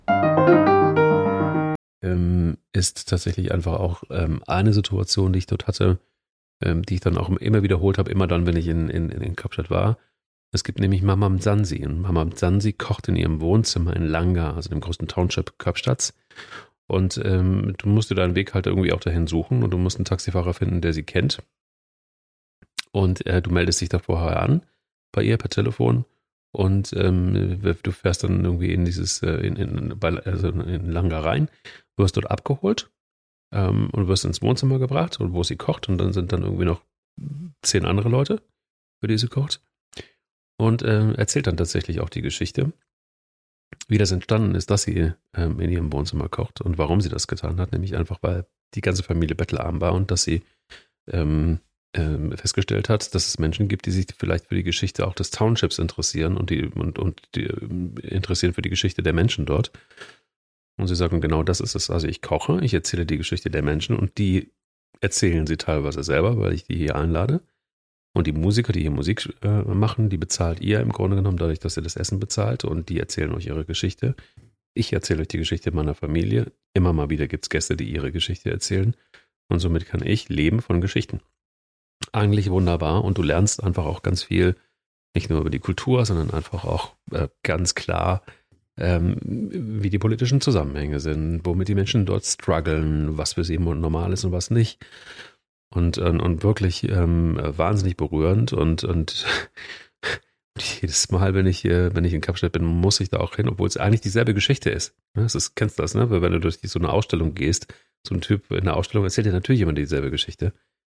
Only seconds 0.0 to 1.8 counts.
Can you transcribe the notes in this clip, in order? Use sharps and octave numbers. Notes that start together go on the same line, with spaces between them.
G2 F5
D#3 D#5
D#3 C5
F4
G2 D#4
G2 G4
D#3
D#3 A#4
G2
G2
D#3
D#3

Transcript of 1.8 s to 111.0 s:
ähm, ist tatsächlich einfach auch ähm, eine Situation, die ich dort hatte, ähm, die ich dann auch immer wiederholt habe, immer dann, wenn ich in, in, in Kapstadt war. Es gibt nämlich Mama Mzansi und Mama Mzansi kocht in ihrem Wohnzimmer in Langa, also dem größten Township Kapstadts. Und ähm, du musst dir deinen Weg halt irgendwie auch dahin suchen und du musst einen Taxifahrer finden, der sie kennt. Und äh, du meldest dich da vorher an bei ihr per Telefon und ähm, du fährst dann irgendwie in dieses, äh, in, in, also in Langa rein, wirst dort abgeholt ähm, und wirst ins Wohnzimmer gebracht und wo sie kocht. Und dann sind dann irgendwie noch zehn andere Leute, für die sie kocht. Und äh, erzählt dann tatsächlich auch die Geschichte, wie das entstanden ist, dass sie ähm, in ihrem Wohnzimmer kocht und warum sie das getan hat, nämlich einfach, weil die ganze Familie bettelarm war und dass sie ähm, ähm, festgestellt hat, dass es Menschen gibt, die sich vielleicht für die Geschichte auch des Townships interessieren und die und, und die ähm, interessieren für die Geschichte der Menschen dort und sie sagen, genau das ist es. Also ich koche, ich erzähle die Geschichte der Menschen und die erzählen sie teilweise selber, weil ich die hier einlade. Und die Musiker, die hier Musik äh, machen, die bezahlt ihr im Grunde genommen dadurch, dass ihr das Essen bezahlt und die erzählen euch ihre Geschichte. Ich erzähle euch die Geschichte meiner Familie. Immer mal wieder gibt es Gäste, die ihre Geschichte erzählen. Und somit kann ich leben von Geschichten. Eigentlich wunderbar und du lernst einfach auch ganz viel, nicht nur über die Kultur, sondern einfach auch äh, ganz klar, ähm, wie die politischen Zusammenhänge sind, womit die Menschen dort strugglen, was für sie normal ist und was nicht. Und, und, und wirklich ähm, wahnsinnig berührend und, und jedes Mal, wenn ich, wenn ich in Kapstadt bin, muss ich da auch hin, obwohl es eigentlich dieselbe Geschichte ist. Das ist, kennst du das, ne? Wenn du durch so eine Ausstellung gehst, so ein Typ in der Ausstellung erzählt dir natürlich immer dieselbe Geschichte.